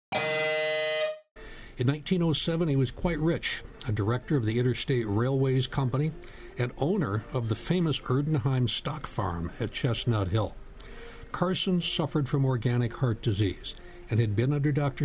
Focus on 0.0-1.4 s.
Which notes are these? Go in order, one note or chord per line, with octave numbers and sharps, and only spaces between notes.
D#5 G5